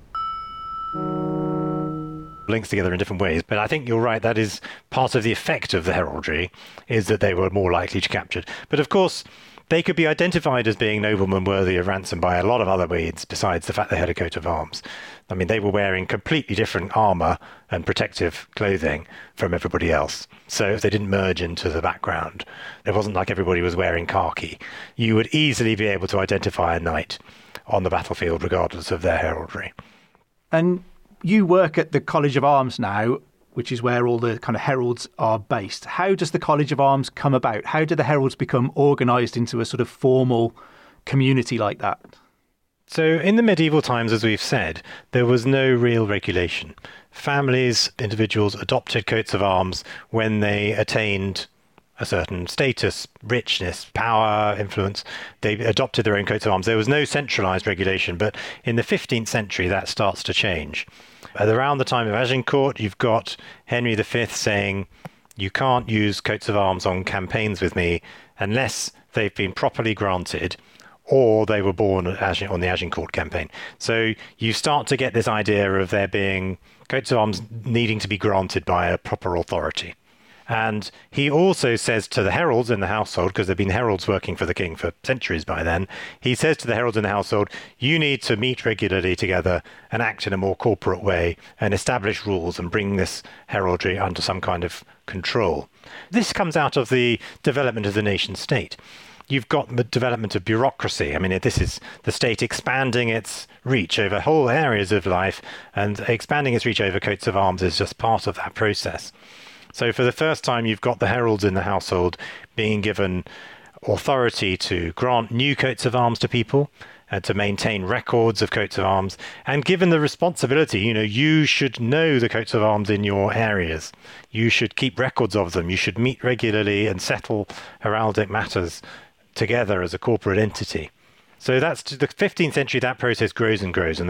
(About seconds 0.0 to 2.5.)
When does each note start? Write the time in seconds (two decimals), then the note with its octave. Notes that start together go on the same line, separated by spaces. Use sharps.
0.15 E6
0.95 D#3 F#3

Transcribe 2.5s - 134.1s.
links together in different ways, but I think you're right. That is part of the effect of the heraldry, is that they were more likely to capture. But of course, they could be identified as being noblemen worthy of ransom by a lot of other means besides the fact they had a coat of arms. I mean, they were wearing completely different armour and protective clothing from everybody else. So if they didn't merge into the background. It wasn't like everybody was wearing khaki. You would easily be able to identify a knight on the battlefield regardless of their heraldry. And you work at the College of Arms now, which is where all the kind of heralds are based. How does the College of Arms come about? How do the heralds become organised into a sort of formal community like that? So, in the medieval times, as we've said, there was no real regulation. Families, individuals adopted coats of arms when they attained a certain status, richness, power, influence. They adopted their own coats of arms. There was no centralized regulation, but in the 15th century, that starts to change. At around the time of Agincourt, you've got Henry V saying, You can't use coats of arms on campaigns with me unless they've been properly granted or they were born on the Agincourt campaign. So you start to get this idea of there being coats of arms needing to be granted by a proper authority. And he also says to the heralds in the household, because there have been heralds working for the king for centuries by then, he says to the heralds in the household, you need to meet regularly together and act in a more corporate way and establish rules and bring this heraldry under some kind of control. This comes out of the development of the nation state you've got the development of bureaucracy. I mean, this is the state expanding its reach over whole areas of life, and expanding its reach over coats of arms is just part of that process. So, for the first time, you've got the heralds in the household being given authority to grant new coats of arms to people and to maintain records of coats of arms. And given the responsibility, you know, you should know the coats of arms in your areas. You should keep records of them. You should meet regularly and settle heraldic matters together as a corporate entity. So that's the 15th century, that process grows and grows, and